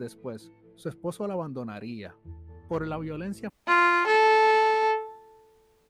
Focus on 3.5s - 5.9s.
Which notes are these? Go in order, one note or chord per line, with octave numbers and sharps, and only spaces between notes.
F4
A4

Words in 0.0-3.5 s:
después, su esposo la abandonaría por la violencia